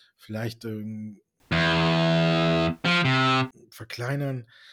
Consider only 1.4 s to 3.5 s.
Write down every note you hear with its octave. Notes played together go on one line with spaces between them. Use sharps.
E2
F3
C3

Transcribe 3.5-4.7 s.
verkleinern.